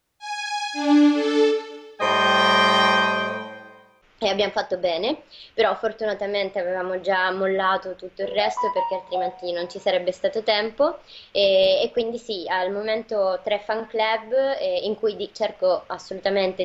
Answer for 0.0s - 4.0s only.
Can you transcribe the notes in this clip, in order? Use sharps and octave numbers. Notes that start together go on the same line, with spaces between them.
G#5
D4
A4
A2 G3 C5 D#5 G5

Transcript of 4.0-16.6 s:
e abbiamo fatto bene, però fortunatamente avevamo già mollato tutto il resto perché altrimenti non ci sarebbe stato tempo. E, e quindi sì, al momento tre fan club eh, in cui di, cerco assolutamente